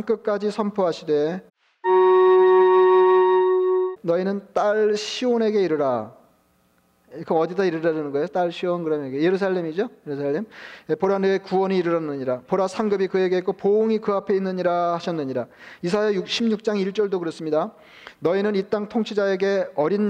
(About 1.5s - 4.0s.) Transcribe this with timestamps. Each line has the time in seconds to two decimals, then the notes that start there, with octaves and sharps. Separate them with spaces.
1.85 F#4 A#5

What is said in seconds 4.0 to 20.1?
너희는 딸 시온에게 이르라. 그 어디다 이르라는 거예요? 딸 시온 그러면 예루살렘이죠. 예루살렘. 예, 보라 내 구원이 이르렀느니라. 보라 상급이 그에게 있고 보응이 그 앞에 있느니라 하셨느니라. 이사야 16장 1절도 그렇습니다. 너희는 이땅 통치자에게 어린